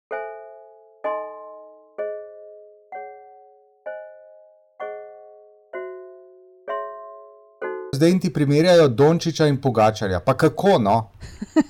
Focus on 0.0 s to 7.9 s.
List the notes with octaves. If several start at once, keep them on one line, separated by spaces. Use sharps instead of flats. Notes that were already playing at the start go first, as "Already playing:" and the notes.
A4 C5 E5 G#5
D#4 A4 D#5 G#5 C6
G#4 C5 D#5
G#4 C#5 F#5
C5 D#5 G#5
G#4 C5 D#5 F#5 C#6
F#4 C5 E5
G#4 C#5 E5 C6
D#4 F#4 A4 C5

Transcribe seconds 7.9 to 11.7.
zdaj in ti primerjajo Dončiča in Pogačarja. Pa kako no?